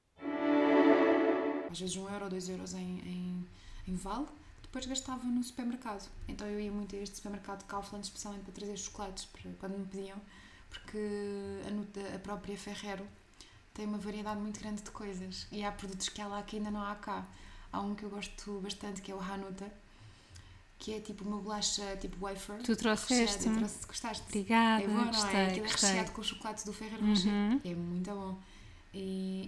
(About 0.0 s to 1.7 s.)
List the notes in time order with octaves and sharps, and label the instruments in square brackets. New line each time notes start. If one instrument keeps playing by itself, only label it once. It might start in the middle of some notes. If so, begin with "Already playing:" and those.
[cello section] C#4 D4 E4 F#4 A4